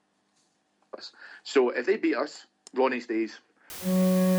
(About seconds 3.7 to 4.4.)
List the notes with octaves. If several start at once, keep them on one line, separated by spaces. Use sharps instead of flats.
F#3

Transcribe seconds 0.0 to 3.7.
us. So if they beat us, Ronnie stays,